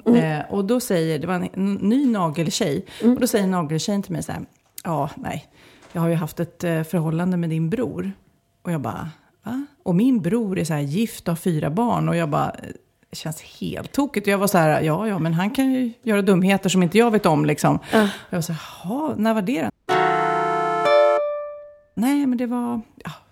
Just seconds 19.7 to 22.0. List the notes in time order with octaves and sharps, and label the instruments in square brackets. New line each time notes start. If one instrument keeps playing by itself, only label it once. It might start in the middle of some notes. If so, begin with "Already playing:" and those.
[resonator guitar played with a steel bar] D#3 F#3 F#4 [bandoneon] F4 A4
[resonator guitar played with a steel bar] D5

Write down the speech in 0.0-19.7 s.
Mm. Eh, och då säger, det var en, ny nageltjej. Mm. Och då säger nageltjejen till mig så här, ja, nej, jag har ju haft ett eh, förhållande med din bror. Och jag bara, va? Och min bror är så här gift och har fyra barn. Och jag bara, det känns helt tokigt. Jag var så här, ja, ja, men han kan ju göra dumheter som inte jag vet om liksom. Och jag var så här, jaha, när var det då?